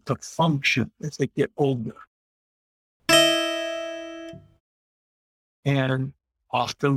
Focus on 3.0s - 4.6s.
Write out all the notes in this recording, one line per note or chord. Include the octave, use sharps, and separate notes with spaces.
E4 D#5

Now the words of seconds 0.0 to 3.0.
to function as they get older.